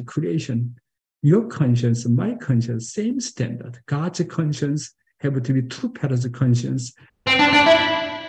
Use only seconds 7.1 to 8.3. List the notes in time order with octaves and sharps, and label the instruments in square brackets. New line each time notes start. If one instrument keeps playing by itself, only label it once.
[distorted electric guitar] C4
D4
D4
E4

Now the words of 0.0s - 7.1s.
creation. Your conscience, my conscience, same standard. God's conscience have to be two parents' conscience.